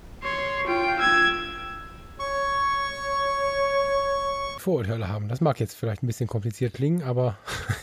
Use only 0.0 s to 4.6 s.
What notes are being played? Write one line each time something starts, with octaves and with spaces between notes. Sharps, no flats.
C#5 C6
F4 G5
E6 G#6
C#5 C#6